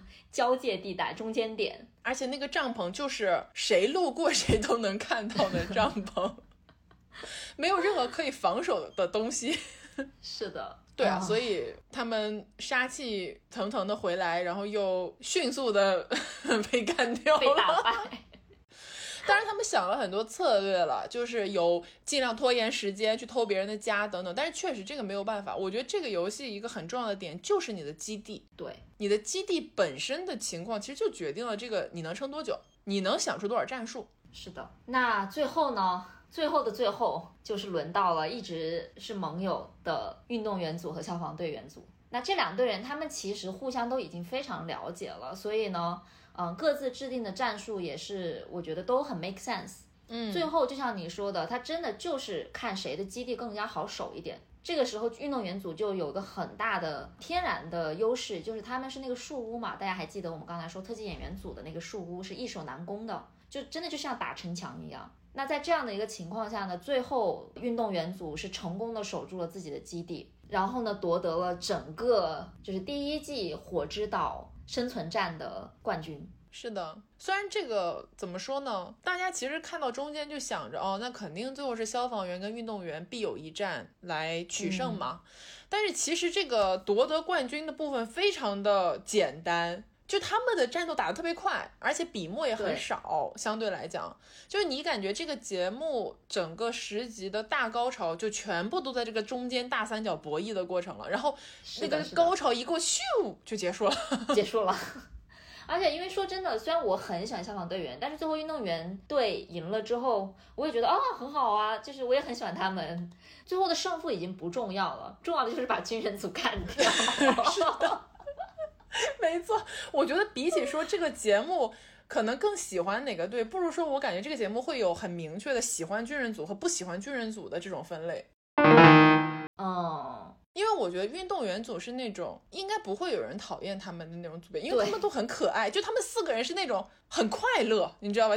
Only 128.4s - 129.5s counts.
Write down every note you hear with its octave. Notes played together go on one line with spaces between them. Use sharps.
D4
D#3
A#3
E3
D#3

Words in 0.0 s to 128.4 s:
交界地带，中间点，而且那个帐篷就是谁路过谁都能看到的帐篷，没有任何可以防守的东西。是的，对啊，所以他们杀气腾腾的回来，然后又迅速的被干掉了，被打败。当然，他们想了很多策略了，就是有尽量拖延时间去偷别人的家等等。但是确实这个没有办法。我觉得这个游戏一个很重要的点就是你的基地，对你的基地本身的情况，其实就决定了这个你能撑多久，你能想出多少战术。是的。那最后呢？最后的最后，就是轮到了一直是盟友的运动员组和消防队员组。那这两队人，他们其实互相都已经非常了解了，所以呢。嗯，各自制定的战术也是，我觉得都很 make sense。嗯，最后就像你说的，他真的就是看谁的基地更加好守一点。这个时候，运动员组就有个很大的天然的优势，就是他们是那个树屋嘛。大家还记得我们刚才说特技演员组的那个树屋是易守难攻的，就真的就像打城墙一样。那在这样的一个情况下呢，最后运动员组是成功的守住了自己的基地，然后呢夺得了整个就是第一季火之岛。生存战的冠军是的，虽然这个怎么说呢？大家其实看到中间就想着，哦，那肯定最后是消防员跟运动员必有一战来取胜嘛。但是其实这个夺得冠军的部分非常的简单。就他们的战斗打得特别快，而且笔墨也很少，相对来讲，就是你感觉这个节目整个十集的大高潮就全部都在这个中间大三角博弈的过程了，然后那个高潮一过，咻就结束了，结束了。而且因为说真的，虽然我很喜欢消防队员，但是最后运动员队赢了之后，我也觉得啊很好啊，就是我也很喜欢他们。最后的胜负已经不重要了，重要的就是把军人组干掉。是的。没错，我觉得比起说这个节目可能更喜欢哪个队，不如说我感觉这个节目会有很明确的喜欢军人组和不喜欢军人组的这种分类。